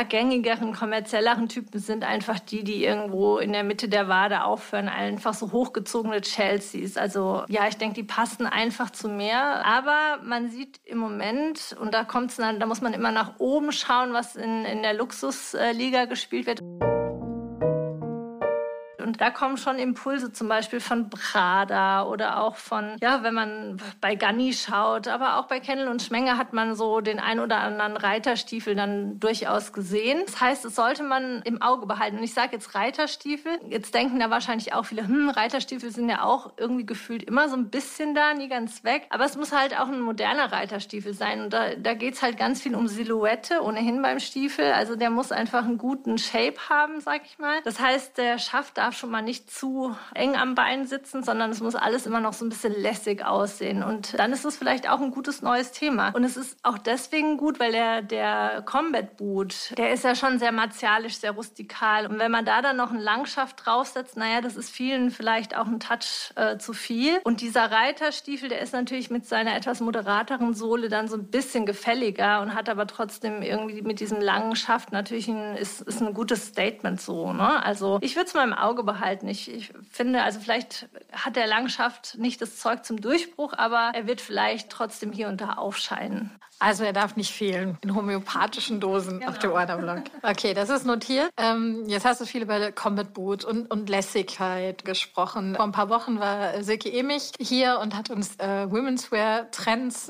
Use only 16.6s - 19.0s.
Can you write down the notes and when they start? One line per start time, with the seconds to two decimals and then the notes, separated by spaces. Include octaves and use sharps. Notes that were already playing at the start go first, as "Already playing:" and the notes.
Already playing: F3
16.81 B1 A#4 D5
17.21 A#3
17.61 D#3 B4 D#5
18.01 A#3
18.41 A#4 D5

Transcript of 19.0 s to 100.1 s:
Und da kommen schon Impulse zum Beispiel von Prada oder auch von, ja, wenn man bei Ganni schaut, aber auch bei Kennel und Schmenger hat man so den ein oder anderen Reiterstiefel dann durchaus gesehen. Das heißt, es sollte man im Auge behalten. Und ich sage jetzt Reiterstiefel. Jetzt denken da wahrscheinlich auch viele, hm, Reiterstiefel sind ja auch irgendwie gefühlt immer so ein bisschen da, nie ganz weg. Aber es muss halt auch ein moderner Reiterstiefel sein. Und da, da geht's halt ganz viel um Silhouette ohnehin beim Stiefel. Also der muss einfach einen guten Shape haben, sag ich mal. Das heißt, der Schaft darf schon mal nicht zu eng am Bein sitzen, sondern es muss alles immer noch so ein bisschen lässig aussehen. Und dann ist es vielleicht auch ein gutes neues Thema. Und es ist auch deswegen gut, weil der, der Combat Boot, der ist ja schon sehr martialisch, sehr rustikal. Und wenn man da dann noch einen Langschaft draufsetzt, naja, das ist vielen vielleicht auch ein Touch äh, zu viel. Und dieser Reiterstiefel, der ist natürlich mit seiner etwas moderateren Sohle dann so ein bisschen gefälliger und hat aber trotzdem irgendwie mit diesem langen Schaft natürlich ein, ist, ist ein gutes Statement so. Ne? Also ich würde es mal im Auge behalten. Ich, ich finde, also vielleicht hat der Langschaft nicht das Zeug zum Durchbruch, aber er wird vielleicht trotzdem hier und da aufscheinen. Also er darf nicht fehlen in homöopathischen Dosen genau. auf dem Orderblock. Okay, das ist notiert. Ähm, jetzt hast du viel über Combat Boot und, und Lässigkeit gesprochen. Vor ein paar Wochen war Silke Emich hier und hat uns äh, Women's Wear Trends